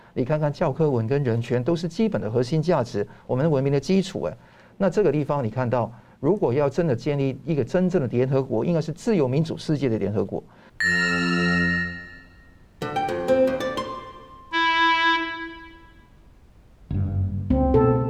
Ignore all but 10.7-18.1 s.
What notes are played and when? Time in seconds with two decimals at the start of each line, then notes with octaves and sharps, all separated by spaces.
10.80 F2 E6 F6 A6 A#6
12.82 D3
12.96 G5
13.09 F2
13.28 C4
13.47 D#2
13.60 D5
13.77 C6
14.52 E4
16.91 F#1 G2
17.50 C#2 C4
17.74 B2 A4